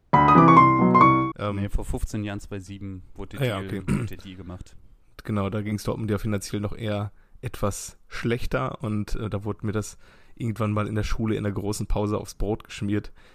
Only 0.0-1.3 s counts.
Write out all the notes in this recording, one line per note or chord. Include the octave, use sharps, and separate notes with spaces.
D2 B5
D#6
C3 E3 D6
C#6
C2 C6
B2 F#3
C6
C2 C#6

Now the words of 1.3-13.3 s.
Ähm, nee, vor 15 Jahren, 2007, wurde der, Deal, okay. wurde der Deal gemacht. genau, da ging es Dortmund ja finanziell noch eher etwas schlechter und äh, da wurde mir das irgendwann mal in der Schule in der großen Pause aufs Brot geschmiert,